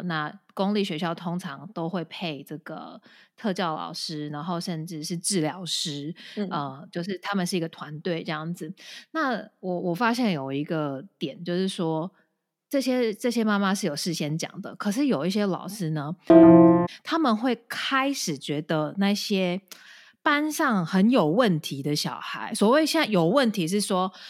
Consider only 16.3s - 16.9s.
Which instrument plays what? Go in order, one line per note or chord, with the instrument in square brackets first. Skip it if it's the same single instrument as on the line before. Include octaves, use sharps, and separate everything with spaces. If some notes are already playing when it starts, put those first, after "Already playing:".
Already playing: [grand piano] F3 [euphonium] E4
[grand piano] F3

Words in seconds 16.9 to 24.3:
他们会开始觉得那些。班上很有问题的小孩，所谓现在有问题是说，